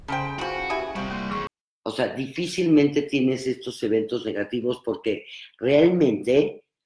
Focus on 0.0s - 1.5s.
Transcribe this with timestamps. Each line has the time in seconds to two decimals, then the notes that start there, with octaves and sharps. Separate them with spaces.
0.08 C#3 A4 A#4 C5 G5 B5
0.39 E3 F3 F#4
0.70 B3 E4 G4 G#5
0.96 C3 F3 G3 F#4
1.11 A#3 C6
1.30 F2 E3 G#4 C#6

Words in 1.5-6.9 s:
O sea, difícilmente tienes estos eventos negativos porque realmente